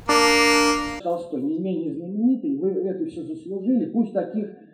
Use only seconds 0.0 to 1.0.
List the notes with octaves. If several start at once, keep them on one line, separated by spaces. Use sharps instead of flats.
A#3 D4